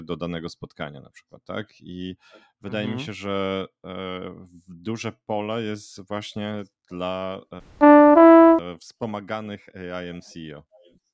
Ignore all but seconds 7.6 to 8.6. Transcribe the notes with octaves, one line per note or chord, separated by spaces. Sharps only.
D4
E4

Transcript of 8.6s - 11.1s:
wspomaganych AI CEO.